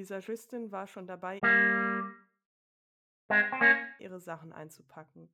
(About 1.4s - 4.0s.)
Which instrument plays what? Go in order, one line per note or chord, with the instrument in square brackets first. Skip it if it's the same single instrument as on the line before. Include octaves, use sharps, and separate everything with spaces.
[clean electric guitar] G3 A#3
G#3 C4
C4
A#3 C#4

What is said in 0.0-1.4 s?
Visagistin war schon dabei,